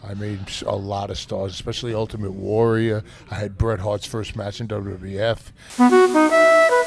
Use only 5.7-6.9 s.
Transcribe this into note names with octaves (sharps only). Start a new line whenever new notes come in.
B3
F#4
D#4
E5
B4